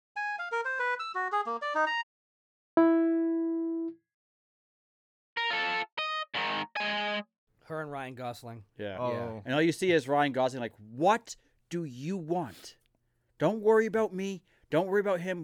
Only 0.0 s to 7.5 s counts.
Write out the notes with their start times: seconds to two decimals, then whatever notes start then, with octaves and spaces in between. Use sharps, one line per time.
0.16 G#5
0.39 F5
0.52 A#4
0.65 C5
0.79 B4
1.00 E6
1.15 F#4
1.32 G#4
1.46 A#3
1.62 D5
1.75 D#4
1.87 A#5
2.77 E4
5.37 A#4
5.50 F4 A4
5.99 D#5
6.35 G#2 D#3
6.76 G#3 G#5